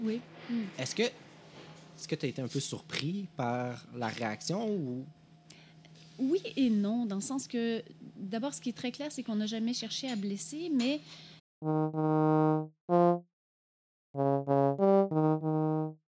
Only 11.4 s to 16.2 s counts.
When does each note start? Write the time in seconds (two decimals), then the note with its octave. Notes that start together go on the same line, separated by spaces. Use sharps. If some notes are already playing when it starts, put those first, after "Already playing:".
11.63 D#3
11.95 D#3
12.90 F3
14.16 C#3
14.47 C#3
14.79 G3
15.11 D#3
15.42 D#3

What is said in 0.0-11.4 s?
Oui. Mm. Est-ce que est-ce que tu as été un peu surpris par la réaction ou? Oui et non, dans le sens que, d'abord, ce qui est très clair, c'est qu'on n'a jamais cherché à blesser, mais